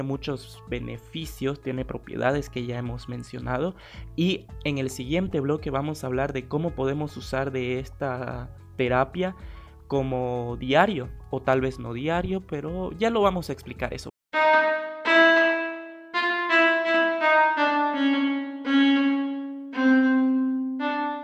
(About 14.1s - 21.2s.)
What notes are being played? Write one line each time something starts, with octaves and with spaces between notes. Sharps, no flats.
D#4
E4
F4
E4
E4
D#4
D4
C#4
C#4
C4
D4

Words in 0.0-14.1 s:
muchos beneficios, tiene propiedades que ya hemos mencionado. Y en el siguiente bloque vamos a hablar de cómo podemos usar de esta terapia como diario, o tal vez no diario, pero ya lo vamos a explicar eso.